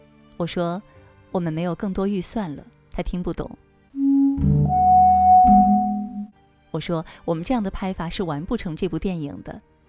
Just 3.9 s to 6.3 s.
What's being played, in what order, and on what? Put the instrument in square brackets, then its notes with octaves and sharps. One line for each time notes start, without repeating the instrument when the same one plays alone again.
[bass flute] C#4
[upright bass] D#2 G3 [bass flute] D3
[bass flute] F#5
[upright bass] G#3 B3